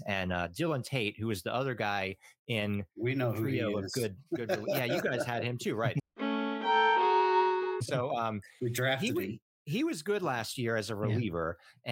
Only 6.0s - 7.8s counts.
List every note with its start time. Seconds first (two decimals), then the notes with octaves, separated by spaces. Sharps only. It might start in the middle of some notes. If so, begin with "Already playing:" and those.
6.18 A3 C#4
6.65 A4 G5 A#5
7.00 F#4 G#4